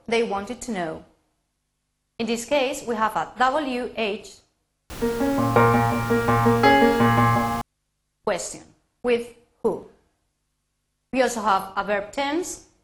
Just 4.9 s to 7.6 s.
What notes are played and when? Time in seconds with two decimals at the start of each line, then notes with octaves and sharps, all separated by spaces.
5.02 A#3
5.20 C#4
5.38 A#2
5.56 A#2 A#4
5.74 A#2
5.91 A#2
6.10 A#3
6.28 A#2
6.45 A#3
6.63 C#4 G#4
6.81 A#3
7.00 A#2
7.17 A#2
7.36 A#2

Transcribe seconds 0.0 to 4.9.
They wanted to know. In this case, we have a WH